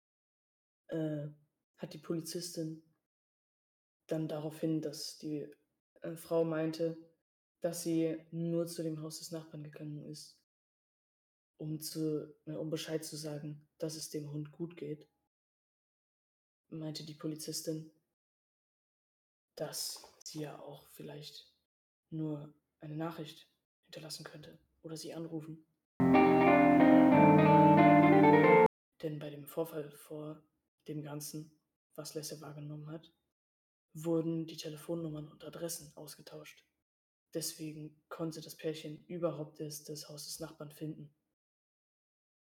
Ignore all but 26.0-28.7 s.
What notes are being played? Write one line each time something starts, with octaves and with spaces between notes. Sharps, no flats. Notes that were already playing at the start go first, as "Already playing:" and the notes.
Already playing: F2 C3
D#4 G4
D#4
D4 F4
C4 D#4
G2 D#3 A3 D4
D#4
D4
D4 F4
F4
G4
A4
A#4
F3 A#3 A4 C5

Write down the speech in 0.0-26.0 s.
äh, hat die Polizistin dann darauf hin, dass die äh, Frau meinte, dass sie nur zu dem Haus des Nachbarn gegangen ist, um, zu, äh, um Bescheid zu sagen, dass es dem Hund gut geht, meinte die Polizistin, dass sie ja auch vielleicht nur eine Nachricht hinterlassen könnte oder sie anrufen.